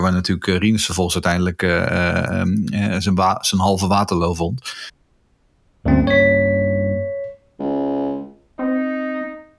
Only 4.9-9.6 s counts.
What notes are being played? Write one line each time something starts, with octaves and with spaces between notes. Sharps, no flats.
D2 G2 A#3 C4 C#4
C#5 B6
C#2
C4 D#4